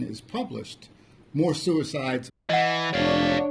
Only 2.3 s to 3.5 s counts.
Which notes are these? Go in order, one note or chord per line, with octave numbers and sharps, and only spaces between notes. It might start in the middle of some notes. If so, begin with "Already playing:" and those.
E3 D#5 F#5
F1 D4 C#5 D5 F5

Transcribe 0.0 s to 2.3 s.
is published, more suicides